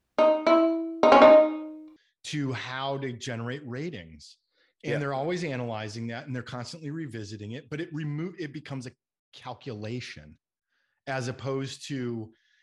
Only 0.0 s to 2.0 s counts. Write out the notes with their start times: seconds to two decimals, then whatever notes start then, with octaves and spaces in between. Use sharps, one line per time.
0.18 D#4
0.47 E4
1.03 D#4
1.12 C#4
1.22 D#4